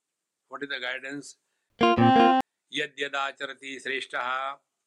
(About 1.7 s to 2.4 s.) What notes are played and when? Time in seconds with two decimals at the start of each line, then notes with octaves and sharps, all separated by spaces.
1.81 A#3 F4
1.98 A#2 C4
2.16 A#3 F4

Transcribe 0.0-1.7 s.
What is the guidance?